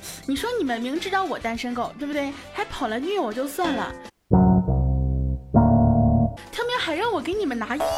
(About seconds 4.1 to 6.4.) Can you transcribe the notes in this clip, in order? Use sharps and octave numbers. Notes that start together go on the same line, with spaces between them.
D1 C2 F#2 F#3
C2
D#1 D2 A2 A#3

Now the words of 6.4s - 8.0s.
他们还让我给你们拿意